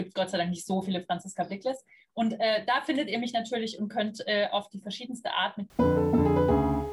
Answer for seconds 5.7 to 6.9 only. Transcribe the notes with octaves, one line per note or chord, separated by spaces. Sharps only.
F2 D3 B4
A4
F2 D3 A4
G#4
B4
D2 C#3 G#4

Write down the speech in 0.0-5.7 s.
Gibt Gott sei Dank nicht so viele Franziska Blickles. Und äh, da findet ihr mich natürlich und könnt äh, auf die verschiedenste Art mit